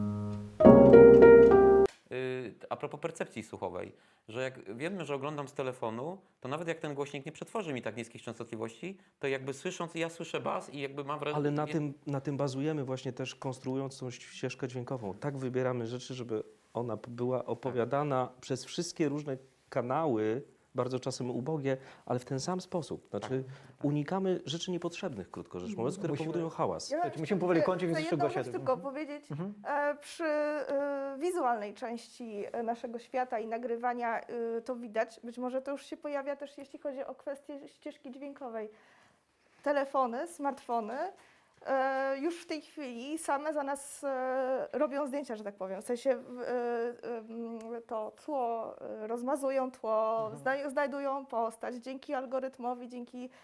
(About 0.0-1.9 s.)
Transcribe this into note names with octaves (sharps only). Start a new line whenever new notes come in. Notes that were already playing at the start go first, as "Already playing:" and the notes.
Already playing: G#2
D#5
C#2 C3 G3 A#3 C#5
A#4
A#4
G4